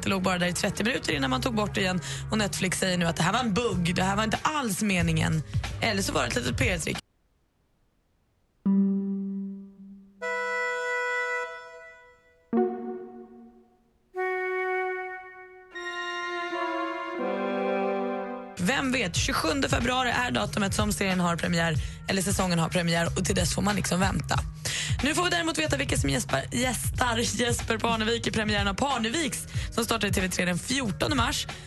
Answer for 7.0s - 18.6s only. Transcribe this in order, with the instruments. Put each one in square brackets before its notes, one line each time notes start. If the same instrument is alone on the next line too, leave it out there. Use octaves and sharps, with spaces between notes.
[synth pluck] G3
[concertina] B4 E5
[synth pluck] A#3 F#4
[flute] F#4
[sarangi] F4 [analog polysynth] A#6
[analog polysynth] E4 C#5
[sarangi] G3 [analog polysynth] B3 C5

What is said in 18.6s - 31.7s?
Vem vet? 27 februari är datumet som serien har premiär, eller säsongen har premiär och till dess får man liksom vänta. Nu får vi däremot veta vilka som gäspar, gästar Jesper Parnevik i premiären av Parneviks som startar i TV3 den 14 mars.